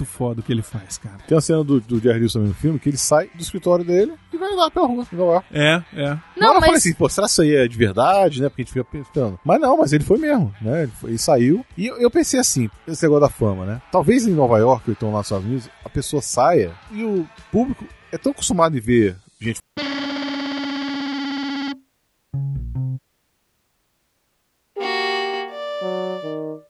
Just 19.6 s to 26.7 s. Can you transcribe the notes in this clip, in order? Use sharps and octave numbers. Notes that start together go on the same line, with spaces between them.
C#4 D4
C#3
A#1
C3
A#3 F#4 G4
D5
F#3
D#3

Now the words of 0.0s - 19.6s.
foda o que ele faz, cara. Tem uma cena do, do Jerry Lewis também no filme que ele sai do escritório dele e vai lá pela rua. Igual lá. É, é. Não, Não, eu falei mas assim, pô, será que isso aí é de verdade, né? Porque a gente fica pensando. Mas não, mas ele foi mesmo, né? Ele, foi- ele saiu. E eu, eu pensei assim, esse negócio da fama, né? Talvez em Nova York, ou então lá nos Estados Unidos, a pessoa saia e o público é tão acostumado em ver gente